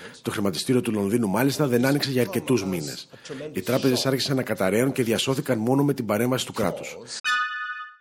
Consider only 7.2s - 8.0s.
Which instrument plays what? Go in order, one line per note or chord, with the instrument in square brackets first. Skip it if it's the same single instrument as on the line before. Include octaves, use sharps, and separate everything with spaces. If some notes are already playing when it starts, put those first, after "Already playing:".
[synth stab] D#6 F#6 A6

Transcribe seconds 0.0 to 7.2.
Το χρηματιστήριο του Λονδίνου μάλιστα δεν άνοιξε για αρκετούς μήνες. Μήνε. Οι τράπεζες άρχισαν να καταραίουν και διασώθηκαν μόνο με την παρέμβαση του κράτους.